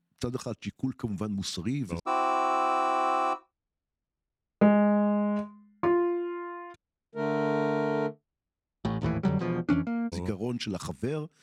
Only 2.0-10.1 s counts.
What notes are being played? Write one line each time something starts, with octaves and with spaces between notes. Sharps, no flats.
C4 E4 F#4 D6 E6
G#3
F4
D3 A3 A#4
A1 A2
G#1 D#2 A2 E3
F2 D3 F#3 G3
E1 E2 B2 F3
F2 E3 C#4 D4
A#3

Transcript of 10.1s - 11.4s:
וזיכרון של החבר